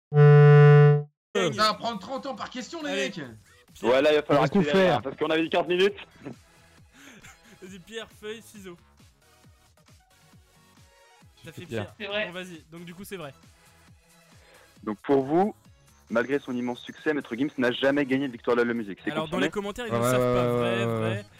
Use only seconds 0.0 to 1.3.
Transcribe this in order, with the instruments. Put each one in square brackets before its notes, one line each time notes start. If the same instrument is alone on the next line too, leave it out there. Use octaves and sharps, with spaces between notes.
[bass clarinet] D3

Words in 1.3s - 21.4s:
gagnes- Ça va prendre 30 ans par question, les Allez. mecs. Pierre- Ouais, là, il va falloir tout accélérer, faire. hein, parce qu'on avait dit 40 minutes. Vas-y, pierre, feuille, ciseaux. T'as fait Pierre. pierre. C'est vrai. Bon, vas-y, donc du coup, c'est vrai. Donc, pour vous, malgré son immense succès, Maître Gims n'a jamais gagné de victoire de la musique. C'est Alors, dans les commentaires, ils ne Ouais, savent pas vrai, vrai.